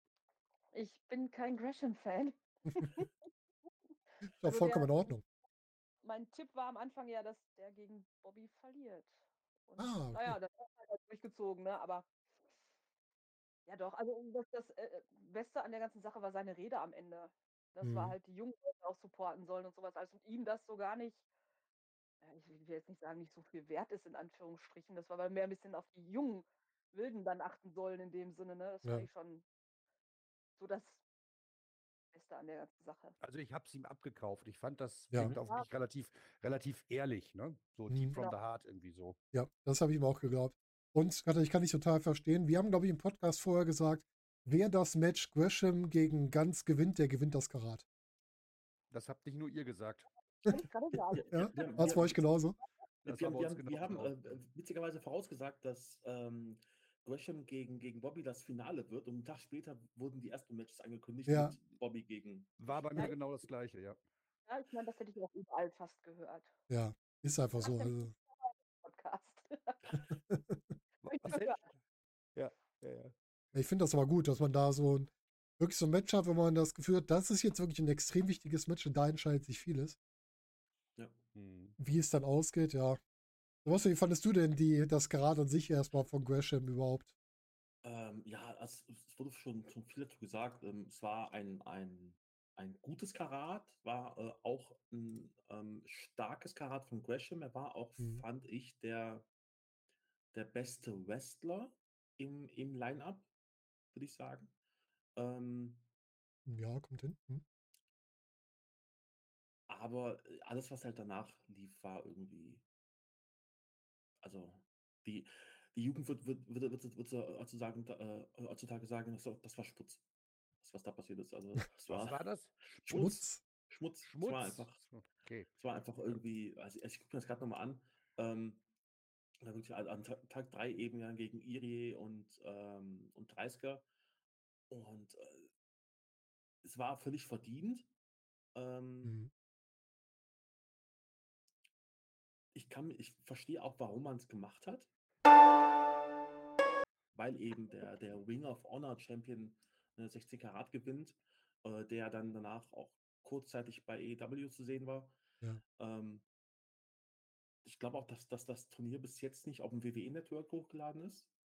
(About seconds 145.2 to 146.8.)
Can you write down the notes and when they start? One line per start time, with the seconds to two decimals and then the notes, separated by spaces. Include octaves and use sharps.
145.25 D3 D4 D5 A5
146.59 C#5